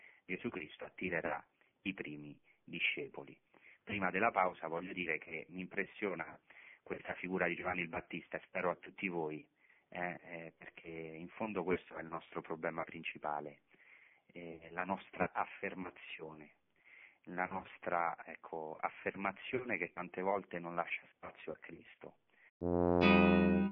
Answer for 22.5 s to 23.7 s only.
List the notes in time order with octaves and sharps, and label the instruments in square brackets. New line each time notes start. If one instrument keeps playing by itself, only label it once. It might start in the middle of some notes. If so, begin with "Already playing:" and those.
[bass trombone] F2
[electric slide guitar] G3 D#4 F#4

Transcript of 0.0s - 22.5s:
Gesù Cristo attirerà i primi discepoli. Prima della pausa voglio dire che mi impressiona questa figura di Giovanni il Battista, spero a tutti voi, eh, eh, perché in fondo questo è il nostro problema principale, eh, la nostra affermazione, la nostra ecco, affermazione che tante volte non lascia spazio a Cristo.